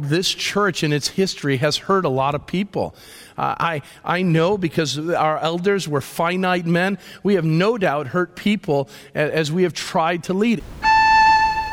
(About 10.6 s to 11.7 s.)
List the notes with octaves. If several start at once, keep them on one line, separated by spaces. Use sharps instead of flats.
A5